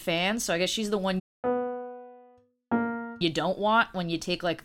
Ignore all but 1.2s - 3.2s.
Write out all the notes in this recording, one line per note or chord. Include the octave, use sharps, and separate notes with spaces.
B3
A#3